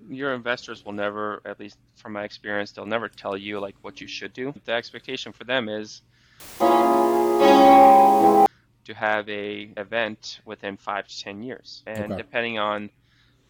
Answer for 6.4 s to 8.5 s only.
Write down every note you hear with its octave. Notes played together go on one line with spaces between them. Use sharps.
E3 A#3 C#4 F4 G#4
G#3 C#4 E4 G4
E3 G#3 C4